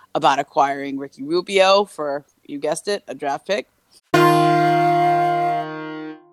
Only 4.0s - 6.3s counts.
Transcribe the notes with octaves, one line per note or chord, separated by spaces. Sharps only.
D#3 F4 F5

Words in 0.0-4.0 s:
about acquiring Ricky Rubio for you guessed it, a draft pick.